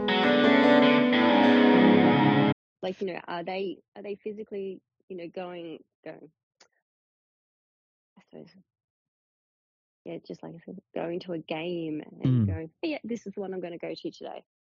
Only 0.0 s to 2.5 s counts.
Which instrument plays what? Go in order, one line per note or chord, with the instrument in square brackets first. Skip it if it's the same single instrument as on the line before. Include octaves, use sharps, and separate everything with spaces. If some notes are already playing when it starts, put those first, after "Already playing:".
Already playing: [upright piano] G#3 B3
[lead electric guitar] F#3
[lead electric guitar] D3 [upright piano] B3 D4
[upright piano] A3 C#4
B3 D4
[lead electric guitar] D3
A2
[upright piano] D4
[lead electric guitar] G#2 [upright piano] C#4
[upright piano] G#3 B3
F3 G#3
D3
C#3
D3
D3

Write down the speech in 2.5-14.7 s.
Like, you know, are they are they physically, you know, going going? I suppose, yeah, just like I said, going to a game and Mm. going, yeah, this is the one I'm going to go to today,